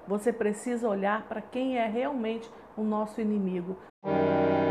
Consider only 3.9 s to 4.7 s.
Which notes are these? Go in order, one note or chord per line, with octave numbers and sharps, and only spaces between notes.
F#2 D#3 G3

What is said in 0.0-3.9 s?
Você precisa olhar para quem é realmente o nosso inimigo.